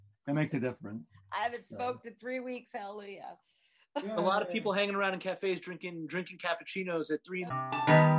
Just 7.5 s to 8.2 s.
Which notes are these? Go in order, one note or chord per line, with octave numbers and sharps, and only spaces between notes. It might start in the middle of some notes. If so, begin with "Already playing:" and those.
Already playing: C3
A5
D#3 G3 B3